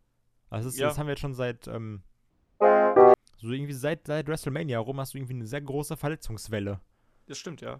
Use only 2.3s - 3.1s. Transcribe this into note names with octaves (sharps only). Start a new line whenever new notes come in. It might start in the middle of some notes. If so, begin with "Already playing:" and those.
G#3 C4 F4
B2 G4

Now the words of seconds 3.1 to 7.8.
so irgendwie seit, seit WrestleMania rum hast du irgendwie eine sehr große Verletzungswelle. Das stimmt, ja.